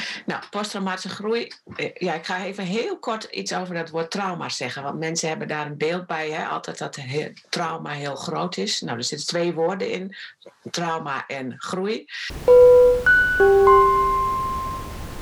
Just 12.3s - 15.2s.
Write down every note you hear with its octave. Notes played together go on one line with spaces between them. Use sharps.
B4
F#6
G4
C6